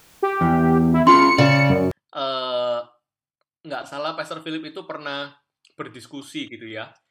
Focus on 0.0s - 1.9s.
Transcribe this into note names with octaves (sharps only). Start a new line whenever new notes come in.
G4
E2
E4
C#4 F4 C6 C#7
C#3 D5
F#2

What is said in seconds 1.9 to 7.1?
eh nggak salah Pastor Philip itu pernah berdiskusi gitu ya.